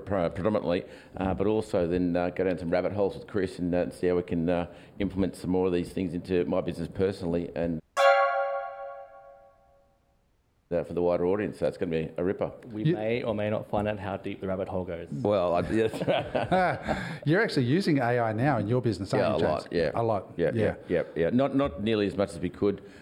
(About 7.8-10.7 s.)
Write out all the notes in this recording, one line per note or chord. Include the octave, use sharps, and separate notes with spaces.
C#5 E5 F5 G5 C#6 F6